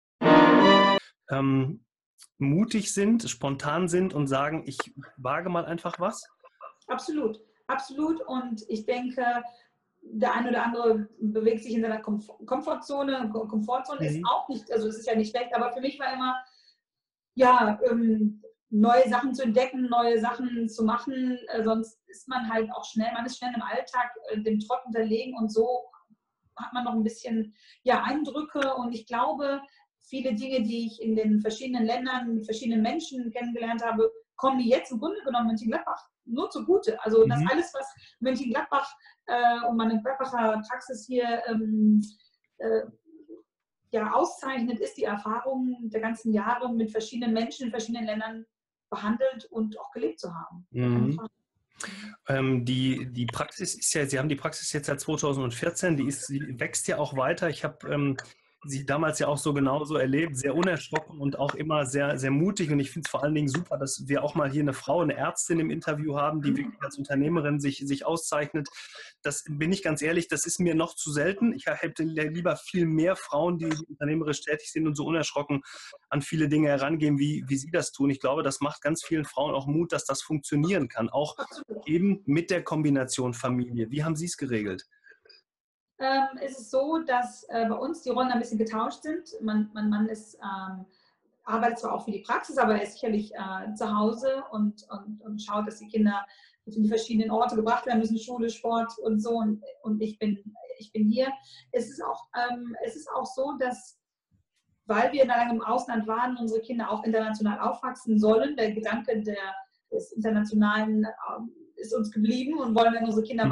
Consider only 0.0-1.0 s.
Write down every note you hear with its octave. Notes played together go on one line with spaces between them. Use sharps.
D#3 F3 B3 D4 D#4
G3 D5 B5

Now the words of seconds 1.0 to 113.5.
ähm, mutig sind, spontan sind und sagen, ich wage mal einfach was? Absolut, absolut. Und ich denke, der eine oder andere bewegt sich in seiner Komfortzone. Komfortzone mhm. ist auch nicht, also es ist ja nicht schlecht, aber für mich war immer, ja, ähm, neue Sachen zu entdecken, neue Sachen zu machen, äh, sonst ist man halt auch schnell, man ist schnell im Alltag äh, dem Trott unterlegen und so hat man noch ein bisschen ja, Eindrücke und ich glaube, viele Dinge, die ich in den verschiedenen Ländern mit verschiedenen Menschen kennengelernt habe, kommen mir jetzt im Grunde genommen Mönchengladbach nur zugute. Also das mhm. alles, was Mönchengladbach äh, und meine Gladbacher Praxis hier ähm, äh, ja, auszeichnet, ist die Erfahrung der ganzen Jahre mit verschiedenen Menschen in verschiedenen Ländern behandelt und auch gelebt zu haben. Mhm. Ähm, die, die Praxis ist ja, Sie haben die Praxis jetzt seit 2014, die, ist, die wächst ja auch weiter. Ich habe ähm, sie damals ja auch so genauso erlebt, sehr unerschrocken und auch immer sehr, sehr mutig. Und ich finde es vor allen Dingen super, dass wir auch mal hier eine Frau, eine Ärztin im Interview haben, die wirklich als Unternehmerin sich, sich auszeichnet. Das bin ich ganz ehrlich, das ist mir noch zu selten. Ich hätte lieber viel mehr Frauen, die unternehmerisch tätig sind und so unerschrocken an viele Dinge herangehen, wie, wie Sie das tun. Ich glaube, das macht ganz vielen Frauen auch Mut, dass das funktionieren kann. Auch eben mit der Kombination Familie. Wie haben Sie es geregelt? Ähm, ist es so, dass äh, bei uns die Rollen ein bisschen getauscht sind. Man, mein Mann ist, ähm, arbeitet zwar auch für die Praxis, aber er ist sicherlich äh, zu Hause und, und, und schaut, dass die Kinder in die verschiedenen Orte gebracht werden müssen, Schule, Sport und so. Und, und ich, bin, ich bin hier. Es ist, auch, ähm, es ist auch so, dass weil wir lange im Ausland waren, unsere Kinder auch international aufwachsen sollen. Der Gedanke der, des internationalen ähm, ist uns geblieben und wollen wir unsere Kinder mhm.